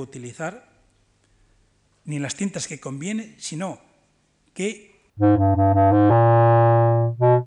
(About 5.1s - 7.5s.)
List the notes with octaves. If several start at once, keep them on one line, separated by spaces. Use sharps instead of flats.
G#2
G2
G2
G2
G#2
A#2
B2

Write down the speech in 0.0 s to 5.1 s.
utilizar, ni en las tintas que conviene, sino que